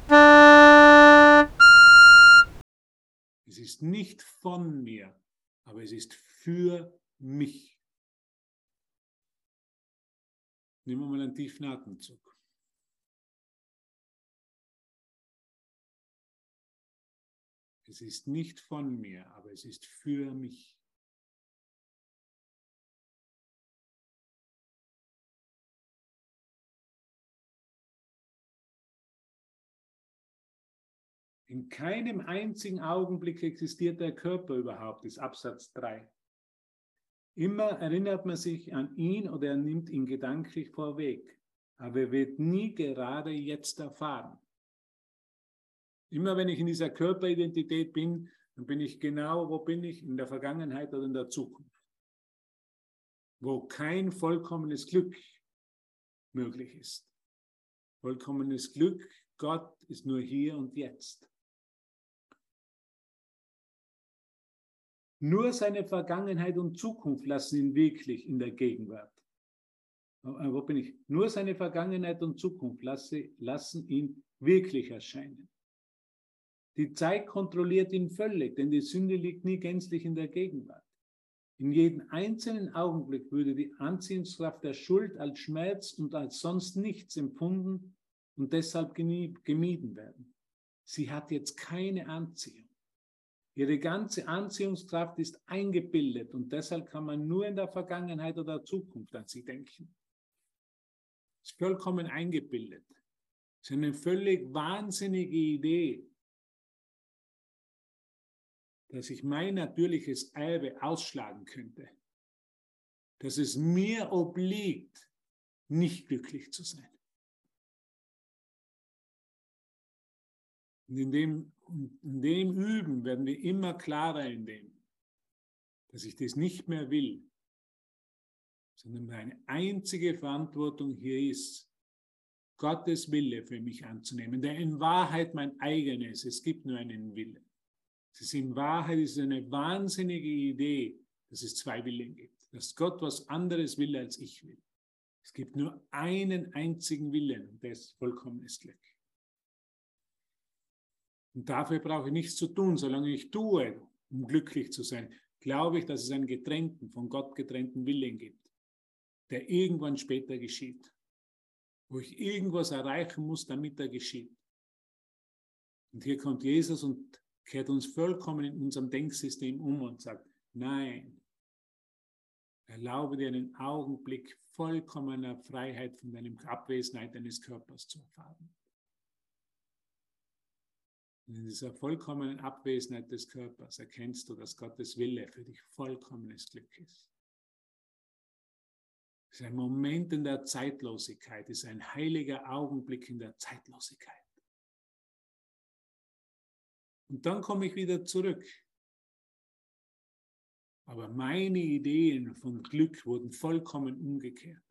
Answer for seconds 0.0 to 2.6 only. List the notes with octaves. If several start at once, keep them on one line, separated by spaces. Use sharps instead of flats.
D4
F6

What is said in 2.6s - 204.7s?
Es ist nicht von mir, aber es ist für mich. Nehmen wir mal einen tiefen Atemzug. Es ist nicht von mir, aber es ist für mich. In keinem einzigen Augenblick existiert der Körper überhaupt, ist Absatz 3. Immer erinnert man sich an ihn oder er nimmt ihn gedanklich vorweg, aber er wird nie gerade jetzt erfahren. Immer wenn ich in dieser Körperidentität bin, dann bin ich genau, wo bin ich, in der Vergangenheit oder in der Zukunft, wo kein vollkommenes Glück möglich ist. Vollkommenes Glück, Gott ist nur hier und jetzt. Nur seine Vergangenheit und Zukunft lassen ihn wirklich in der Gegenwart. Äh, wo bin ich? Nur seine Vergangenheit und Zukunft lasse, lassen ihn wirklich erscheinen. Die Zeit kontrolliert ihn völlig, denn die Sünde liegt nie gänzlich in der Gegenwart. In jedem einzelnen Augenblick würde die Anziehungskraft der Schuld als Schmerz und als sonst nichts empfunden und deshalb gemieden werden. Sie hat jetzt keine Anziehung. Ihre ganze Anziehungskraft ist eingebildet und deshalb kann man nur in der Vergangenheit oder Zukunft an sie denken. Ist vollkommen eingebildet. Es ist eine völlig wahnsinnige Idee, dass ich mein natürliches Erbe ausschlagen könnte. Dass es mir obliegt, nicht glücklich zu sein. Und in dem, in dem Üben werden wir immer klarer in dem, dass ich das nicht mehr will, sondern meine einzige Verantwortung hier ist, Gottes Wille für mich anzunehmen, der in Wahrheit mein eigenes, es gibt nur einen Willen. Es ist in Wahrheit ist eine wahnsinnige Idee, dass es zwei Willen gibt, dass Gott was anderes will, als ich will. Es gibt nur einen einzigen Willen und der ist vollkommenes Glück. Und dafür brauche ich nichts zu tun, solange ich tue, um glücklich zu sein, glaube ich, dass es einen getrennten, von Gott getrennten Willen gibt, der irgendwann später geschieht, wo ich irgendwas erreichen muss, damit er geschieht. Und hier kommt Jesus und kehrt uns vollkommen in unserem Denksystem um und sagt, nein, erlaube dir einen Augenblick vollkommener Freiheit von deiner Abwesenheit deines Körpers zu erfahren. In dieser vollkommenen Abwesenheit des Körpers erkennst du, dass Gottes Wille für dich vollkommenes Glück ist. Es ist ein Moment in der Zeitlosigkeit, es ist ein heiliger Augenblick in der Zeitlosigkeit. Und dann komme ich wieder zurück. Aber meine Ideen von Glück wurden vollkommen umgekehrt.